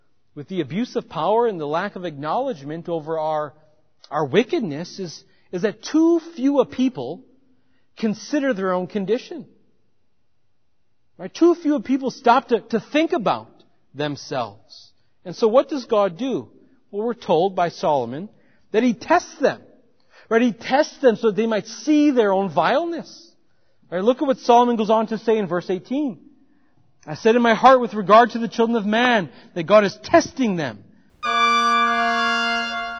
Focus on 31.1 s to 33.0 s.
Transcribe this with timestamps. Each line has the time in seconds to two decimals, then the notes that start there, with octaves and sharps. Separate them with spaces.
31.25 A#3 C#5 D6 F#6
31.86 F5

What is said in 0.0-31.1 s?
with the abuse of power and the lack of acknowledgement over our, our wickedness is, is that too few a people consider their own condition. Right? Too few of people stop to, to think about themselves. And so what does God do? Well, we're told by Solomon that he tests them. Right? He tests them so that they might see their own vileness. Right? Look at what Solomon goes on to say in verse 18. I said in my heart with regard to the children of man that God is testing them,